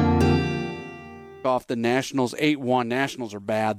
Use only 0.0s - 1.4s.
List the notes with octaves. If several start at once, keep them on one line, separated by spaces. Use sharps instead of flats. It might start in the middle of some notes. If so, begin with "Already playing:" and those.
Already playing: F2 D3 F3 A#3
G4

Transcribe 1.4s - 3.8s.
off the Nationals 8 1. Nationals are bad. Bad.